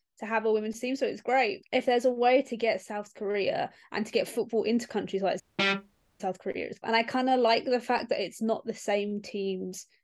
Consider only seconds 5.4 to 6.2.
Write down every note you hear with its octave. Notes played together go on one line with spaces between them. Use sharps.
G3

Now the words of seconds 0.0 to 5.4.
to have a women's team. So it's great. If there's a way to get South Korea and to get football into countries like